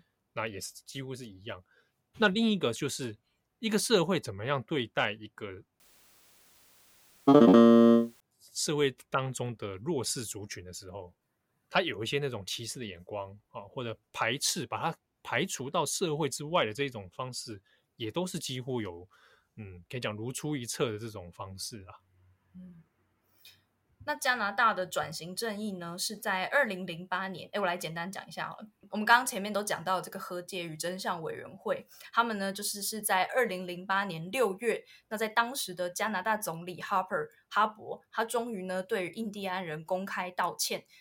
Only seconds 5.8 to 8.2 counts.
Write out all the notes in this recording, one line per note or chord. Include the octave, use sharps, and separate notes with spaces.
C#3
D3
A#2
F#2
A#2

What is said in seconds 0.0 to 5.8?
那也是几乎是一样。那另一个就是一个社会怎么样对待一个